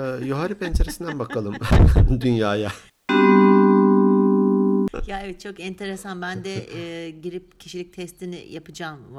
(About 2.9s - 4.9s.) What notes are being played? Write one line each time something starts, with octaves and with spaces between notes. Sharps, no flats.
G3 B3 C4 D4 F#4 G4